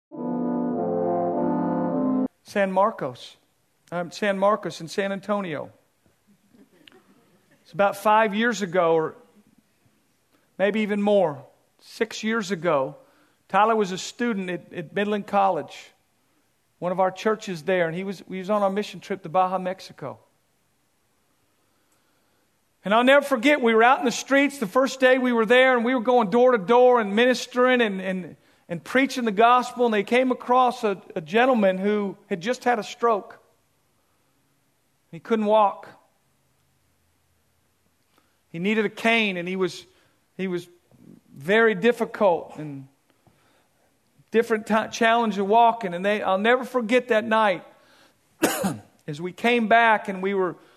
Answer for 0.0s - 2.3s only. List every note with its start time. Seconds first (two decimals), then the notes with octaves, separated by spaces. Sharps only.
0.12 D3 F3 B3 D4 E4
0.41 E4
0.71 A2 F3 A3 C4 F4
1.01 F4
1.31 G#2 F3 B3 D4
1.90 D3 G#3 C4